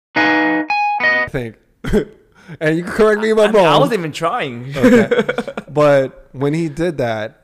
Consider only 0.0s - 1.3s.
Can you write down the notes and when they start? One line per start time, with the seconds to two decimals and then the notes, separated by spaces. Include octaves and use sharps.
0.16 D#4 B4 D#5 F5 G#5
0.70 G#5
1.00 B3 D#5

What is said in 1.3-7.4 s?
think, and you can correct me if I'm wrong. I wasn't even trying. Okay. but when he did that,